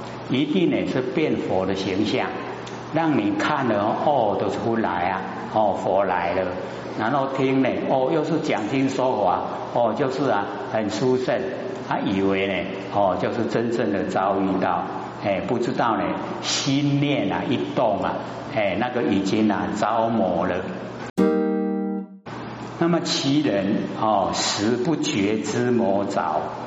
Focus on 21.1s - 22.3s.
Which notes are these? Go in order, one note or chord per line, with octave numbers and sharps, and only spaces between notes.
G3 A#3 D#4